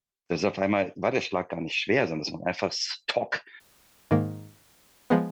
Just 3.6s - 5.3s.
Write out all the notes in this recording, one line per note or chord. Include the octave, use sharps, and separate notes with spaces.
G#2 D#3 A#3
F3 G#3 B3